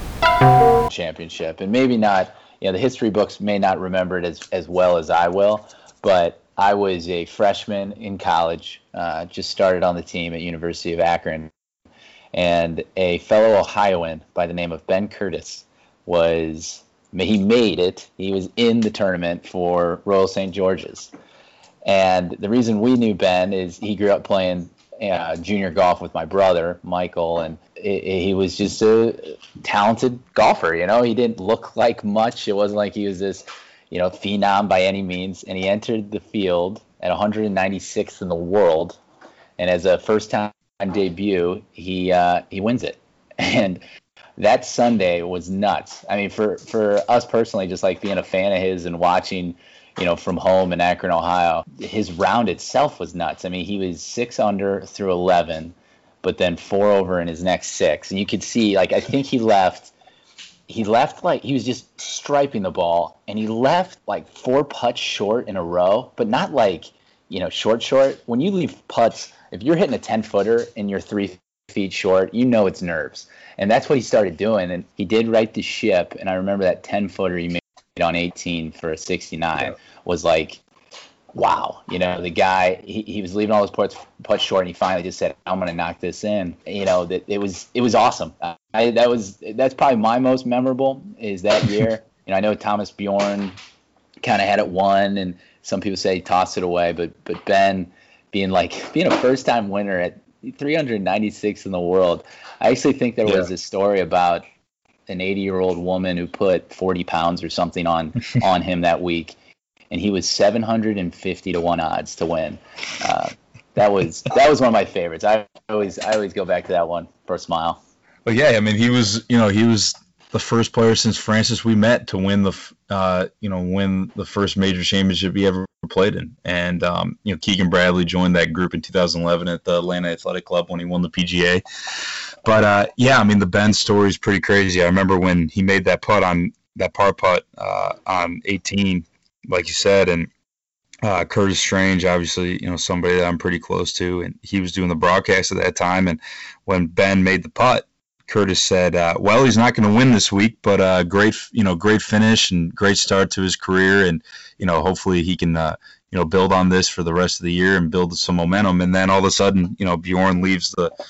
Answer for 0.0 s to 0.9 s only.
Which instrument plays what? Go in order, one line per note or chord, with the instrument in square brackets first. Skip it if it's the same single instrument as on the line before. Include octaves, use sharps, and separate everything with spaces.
[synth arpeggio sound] E5 F5 [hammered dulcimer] B5
[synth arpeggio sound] C3 [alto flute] F#5
[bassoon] A#3